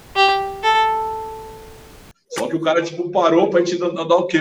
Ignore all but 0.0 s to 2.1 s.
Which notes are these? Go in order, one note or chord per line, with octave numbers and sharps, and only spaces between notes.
G4
A4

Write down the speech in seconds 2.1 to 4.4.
Só que o cara, tipo, parou pra gente andar o quê?